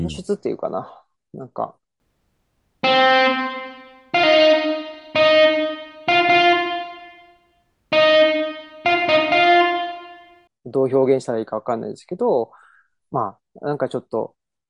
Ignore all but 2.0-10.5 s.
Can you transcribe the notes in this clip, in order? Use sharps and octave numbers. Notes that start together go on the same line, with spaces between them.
C4
F4
D#4
D#4
F4
F4
D#4
F4
D#4
F4